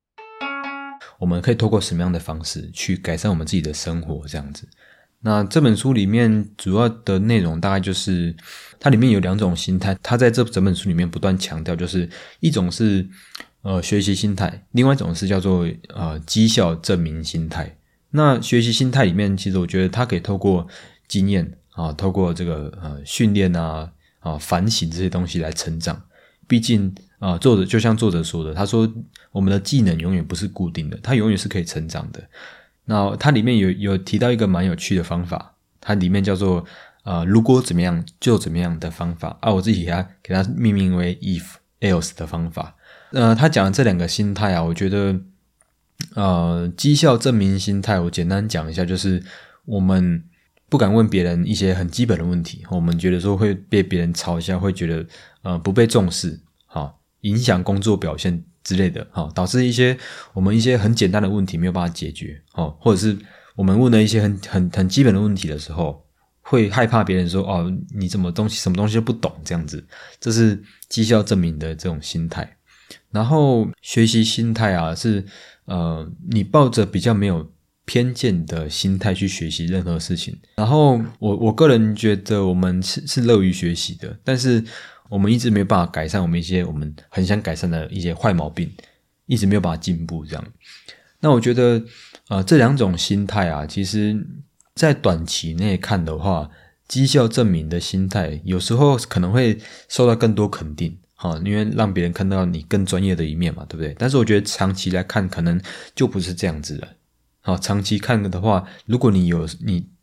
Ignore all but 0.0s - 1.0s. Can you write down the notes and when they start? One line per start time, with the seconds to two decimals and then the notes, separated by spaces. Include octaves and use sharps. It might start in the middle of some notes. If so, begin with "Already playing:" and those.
0.18 A4
0.41 C#4
0.64 C#4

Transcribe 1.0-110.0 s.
我们可以透过什么样的方式去改善我们自己的生活，这样子。那这本书里面主要的内容大概就是，它里面有两种心态，它在这整本书里面不断强调，就是一种是呃学习心态，另外一种是叫做呃绩效证明心态。那学习心态里面，其实我觉得它可以透过经验啊，透过这个呃训练啊啊反省这些东西来成长。毕竟啊，作者就像作者说的，他说我们的技能永远不是固定的，它永远是可以成长的。那它里面有有提到一个蛮有趣的方法，它里面叫做 呃如果怎么样就怎么样的方法啊，我自己给它给它命名为 if else 的方法。呃，他讲的这两个心态啊，我觉得呃绩效证明心态，我简单讲一下，就是我们不敢问别人一些很基本的问题，我们觉得说会被别人嘲笑，会觉得呃不被重视，好影响工作表现。之类的，哈，导致一些我们一些很简单的问题没有办法解决，哦，或者是我们问了一些很很很基本的问题的时候，会害怕别人说，哦，你怎么东西什么东西都不懂这样子，这是绩效证明的这种心态。然后学习心态啊，是呃，你抱着比较没有偏见的心态去学习任何事情。然后我我个人觉得，我们是是乐于学习的，但是。我们一直没有办法改善我们一些我们很想改善的一些坏毛病，一直没有办法进步。这样，那我觉得，呃，这两种心态啊，其实，在短期内看的话，绩效证明的心态有时候可能会受到更多肯定，哈，因为让别人看到你更专业的一面嘛，对不对？但是我觉得长期来看，可能就不是这样子了。好，长期看的话，如果你有你